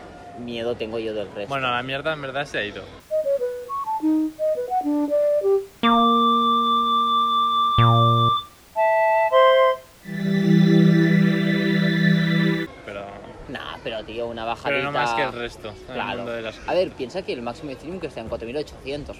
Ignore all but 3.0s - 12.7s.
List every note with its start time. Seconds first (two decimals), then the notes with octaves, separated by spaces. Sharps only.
3.11 D#5
3.25 C#5
3.40 B4
3.69 C#6
3.86 A5
4.02 D#4
4.39 D#5
4.56 B4
4.69 F#5
4.83 D4
5.10 D5
5.43 G4
5.83 A#3 D6
7.78 A#2
8.76 E5 A5
9.31 C5 E5 C6
10.00 E3 G3 A6 B6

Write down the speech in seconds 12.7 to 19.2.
pero. Nah, pero tío, una bajadita... Pero no más que el resto. el Claro. de las- A ver, piensa que el máximo de Ethereum que está en 4.800